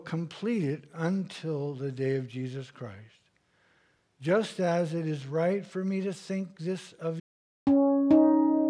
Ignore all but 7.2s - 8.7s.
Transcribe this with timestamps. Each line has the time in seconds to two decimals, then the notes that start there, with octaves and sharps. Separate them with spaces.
7.67 C#4
8.11 D#4